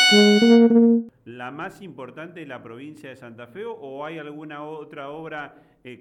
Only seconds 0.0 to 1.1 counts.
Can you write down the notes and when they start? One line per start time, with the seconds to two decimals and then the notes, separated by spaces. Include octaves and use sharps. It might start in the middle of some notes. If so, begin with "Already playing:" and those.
Already playing: F#5
0.12 G#3
0.42 A#3
0.70 A#3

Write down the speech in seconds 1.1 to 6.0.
la más importante de la provincia de Santa Fe o hay alguna otra obra eh,